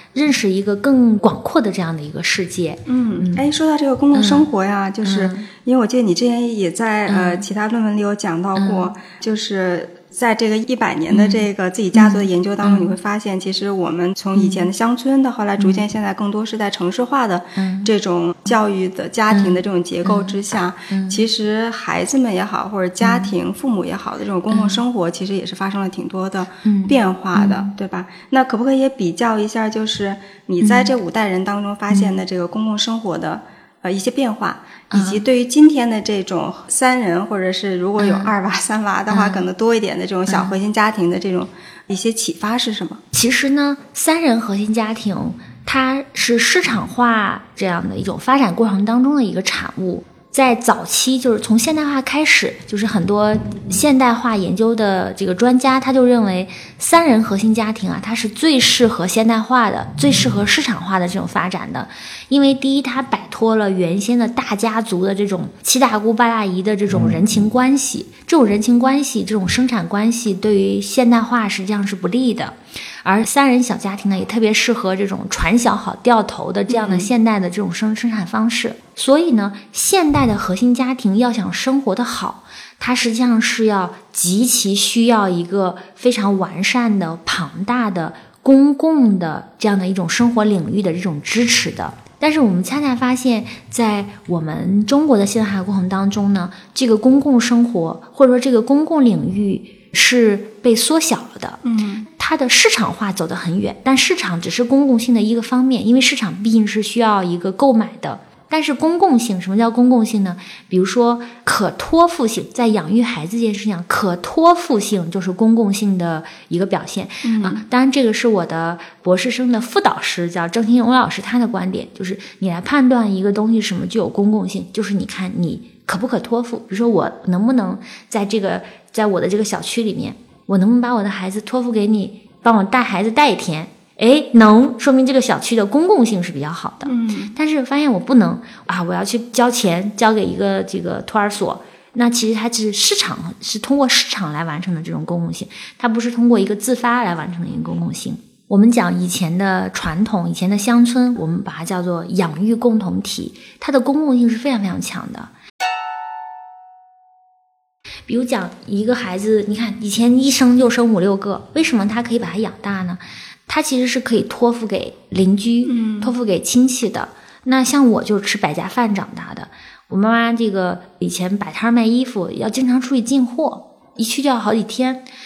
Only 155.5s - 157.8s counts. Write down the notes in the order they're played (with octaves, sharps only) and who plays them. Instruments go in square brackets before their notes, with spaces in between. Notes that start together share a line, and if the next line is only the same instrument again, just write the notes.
[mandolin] F#5 A5 A#5 E6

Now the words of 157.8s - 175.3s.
比如讲一个孩子，你看以前一生就生五六个，为什么他可以把他养大呢？他其实是可以托付给邻居，嗯托付给亲戚的。那像我就是吃百家饭长大的，我妈妈这个以前摆摊卖衣服，要经常出去进货，一去就要好几天。